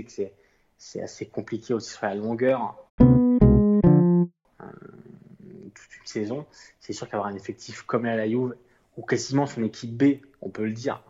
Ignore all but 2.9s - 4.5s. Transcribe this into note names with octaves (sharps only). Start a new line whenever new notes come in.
D2 C3 B3
C2 B2 G#3
D3 F3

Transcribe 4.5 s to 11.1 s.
euh, toute une saison, c'est sûr qu'avoir un effectif comme la Juve ou quasiment son équipe B, on peut le dire.